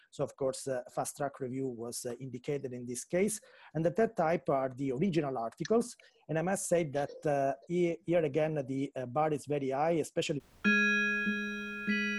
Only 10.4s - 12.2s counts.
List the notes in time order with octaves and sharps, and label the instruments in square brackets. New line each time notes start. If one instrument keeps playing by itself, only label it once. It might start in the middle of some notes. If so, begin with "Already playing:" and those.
[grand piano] G#3 [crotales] F6 G#6 D#7
[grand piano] G#3
[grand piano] G#3 [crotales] G#6 B6 D#7 F#7